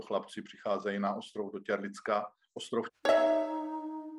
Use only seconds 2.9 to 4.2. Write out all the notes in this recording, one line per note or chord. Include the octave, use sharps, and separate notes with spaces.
D#4 C#5 E5